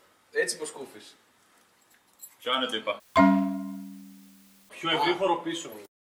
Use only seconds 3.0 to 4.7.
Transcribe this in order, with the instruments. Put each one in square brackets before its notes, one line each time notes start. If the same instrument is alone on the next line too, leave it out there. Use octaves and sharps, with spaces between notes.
[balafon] G3 C#4 E5 C6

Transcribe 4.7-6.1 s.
Πιο ευρύχωρο πίσω.